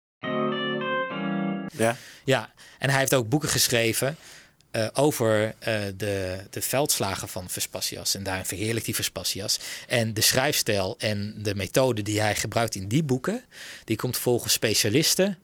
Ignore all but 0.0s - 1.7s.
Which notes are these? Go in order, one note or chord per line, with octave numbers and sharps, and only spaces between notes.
D3 F#3 A3 C4 D#5
D5
C5
E3 G3 A#3 C#4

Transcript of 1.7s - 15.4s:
Ja. Ja, en hij heeft ook boeken geschreven eh, over eh, de, de veldslagen van Vespasias. En daarin verheerlijkt hij Vespasias. En de schrijfstijl en de methode die hij gebruikt in die boeken, die komt volgens specialisten.